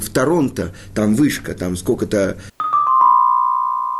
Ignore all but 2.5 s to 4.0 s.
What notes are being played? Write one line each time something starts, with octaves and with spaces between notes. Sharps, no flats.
D#6
D6
C6
B5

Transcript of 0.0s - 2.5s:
в Торонто, там вышка, там сколько-то